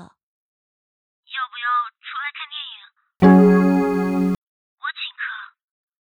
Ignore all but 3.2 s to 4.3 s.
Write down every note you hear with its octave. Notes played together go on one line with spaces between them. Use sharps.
F#3 C#4 G#4